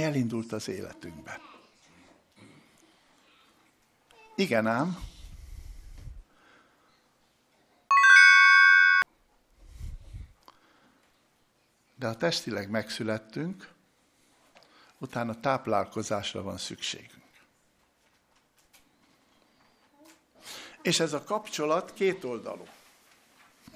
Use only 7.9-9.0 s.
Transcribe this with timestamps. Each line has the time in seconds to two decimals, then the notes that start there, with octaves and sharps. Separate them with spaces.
7.91 C#6
7.97 B6
8.03 G6
8.10 F#6
8.16 C#7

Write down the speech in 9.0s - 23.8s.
de ha testileg megszülettünk, utána táplálkozásra van szükségünk. És ez a kapcsolat kétoldalú.